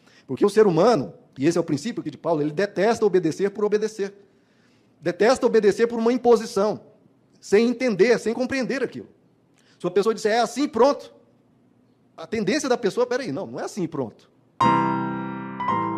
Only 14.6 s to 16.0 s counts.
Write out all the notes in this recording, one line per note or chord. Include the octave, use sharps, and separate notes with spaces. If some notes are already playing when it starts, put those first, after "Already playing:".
C3 E3 G3 A#5 C6
B5
A2 E3 G3 A#5 C6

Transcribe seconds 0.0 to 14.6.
Porque o ser humano, e esse é o princípio aqui de Paulo, ele detesta obedecer por obedecer. Detesta obedecer por uma imposição, sem entender, sem compreender aquilo. Se uma pessoa disser, é assim, pronto. A tendência da pessoa, peraí, não, não é assim, pronto.